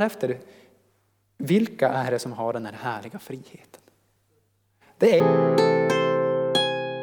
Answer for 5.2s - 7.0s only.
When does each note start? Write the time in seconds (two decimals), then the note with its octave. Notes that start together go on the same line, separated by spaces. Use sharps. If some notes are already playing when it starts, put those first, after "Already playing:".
Already playing: C3 E3 A3 G#4
5.58 A4
5.90 C5
6.55 G#5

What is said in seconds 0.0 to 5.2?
efter, vilka är det som har den här härliga friheten? Det